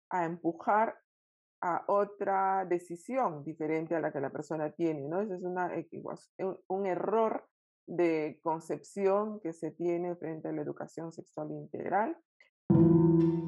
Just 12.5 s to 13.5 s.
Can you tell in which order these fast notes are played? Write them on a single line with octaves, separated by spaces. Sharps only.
E2 E3 F3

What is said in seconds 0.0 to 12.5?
empujar a otra decisión diferente a la que la persona tiene, ¿no? Eso es un error de concepción que se tiene frente a la educación sexual integral.